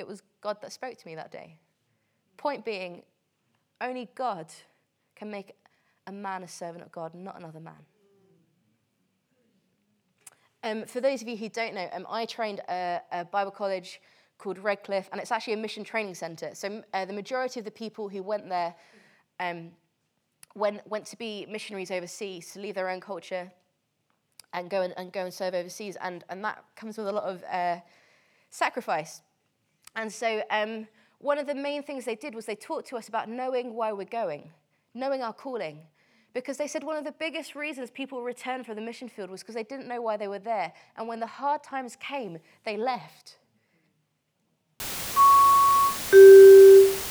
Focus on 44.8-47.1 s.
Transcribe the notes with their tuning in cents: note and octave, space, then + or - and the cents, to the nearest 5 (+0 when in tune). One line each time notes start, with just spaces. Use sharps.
C#6 +5
G4 -15